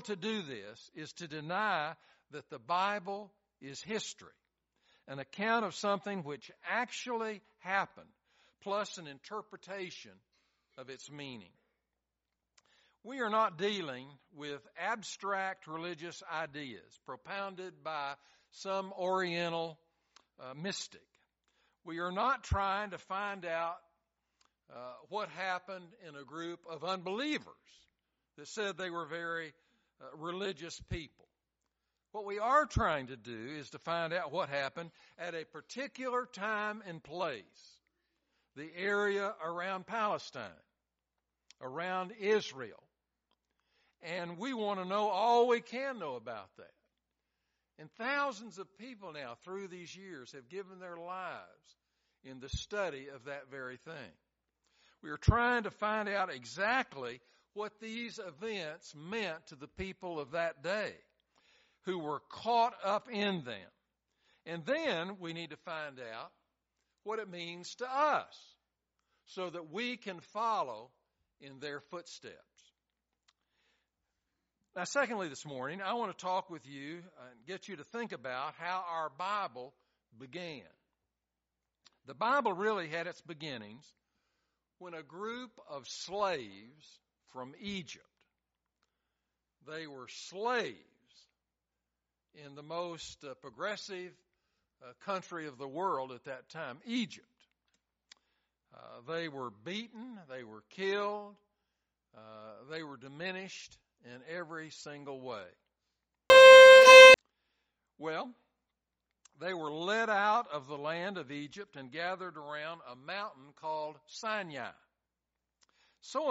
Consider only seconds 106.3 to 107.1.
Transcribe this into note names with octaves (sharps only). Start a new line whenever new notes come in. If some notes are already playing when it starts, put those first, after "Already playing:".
Already playing: C5
C5